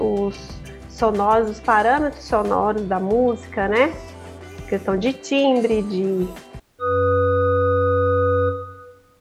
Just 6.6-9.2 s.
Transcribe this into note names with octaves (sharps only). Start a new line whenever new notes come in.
F#2 B4 D#6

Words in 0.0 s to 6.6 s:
Os sonoros, os parâmetros sonoros da música, né? Questão de timbre, de,